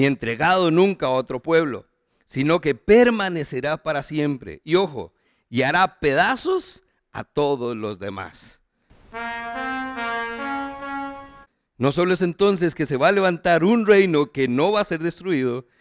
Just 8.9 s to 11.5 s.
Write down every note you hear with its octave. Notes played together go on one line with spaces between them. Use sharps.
A#3
C4
A#3
C#4
C#4